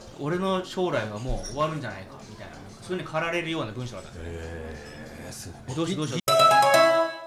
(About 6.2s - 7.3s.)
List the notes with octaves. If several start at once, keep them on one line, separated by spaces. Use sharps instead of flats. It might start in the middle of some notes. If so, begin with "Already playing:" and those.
E5
E5
G#5
C#5
E4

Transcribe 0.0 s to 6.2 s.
俺の将来はもう終わるんじゃないかみたいなそういうふうに駆られるような文章だった。んですよどうしようどうしようどうしよう。